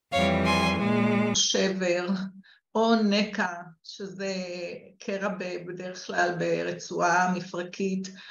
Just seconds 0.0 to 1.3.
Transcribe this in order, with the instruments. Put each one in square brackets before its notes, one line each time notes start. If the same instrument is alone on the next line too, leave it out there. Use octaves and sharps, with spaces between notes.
[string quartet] F2 E3 G3 C#5 F5
G#5 C6
A#2 G#3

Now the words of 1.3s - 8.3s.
שבר, או נקע, שזה קרע בדרך כלל ברצועה מפרקית,